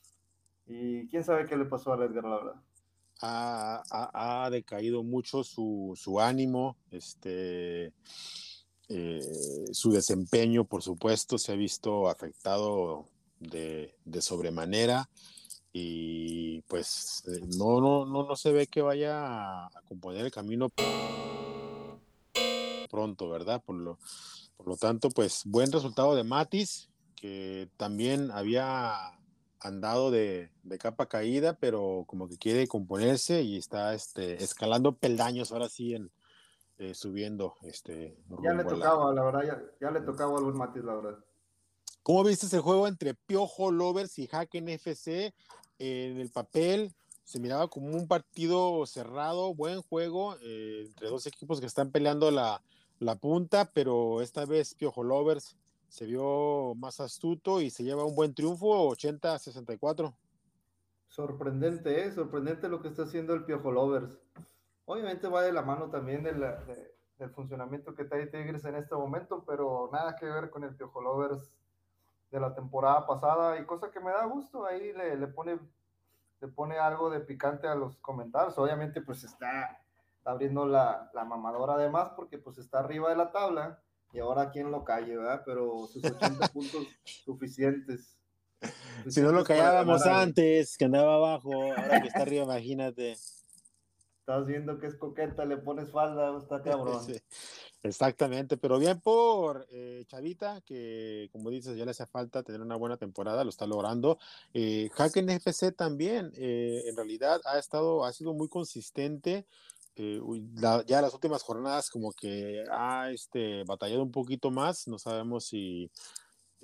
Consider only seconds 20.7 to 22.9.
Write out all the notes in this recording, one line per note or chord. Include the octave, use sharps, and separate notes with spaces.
C#2 A2 A#3 G#4 E5 F#5
A#3 D#4 B4 C5 F#5